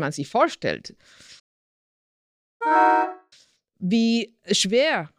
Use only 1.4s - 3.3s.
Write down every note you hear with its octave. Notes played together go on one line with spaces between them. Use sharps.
D#4 E4 F#4 A#4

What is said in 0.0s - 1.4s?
man sich vorstellt,